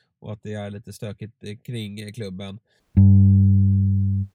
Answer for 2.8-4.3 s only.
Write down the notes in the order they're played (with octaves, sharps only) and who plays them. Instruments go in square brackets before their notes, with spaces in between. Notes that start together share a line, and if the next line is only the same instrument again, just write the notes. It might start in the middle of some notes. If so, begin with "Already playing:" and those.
[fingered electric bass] G2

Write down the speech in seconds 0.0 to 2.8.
och att det är lite stökigt eh, kring eh, klubben.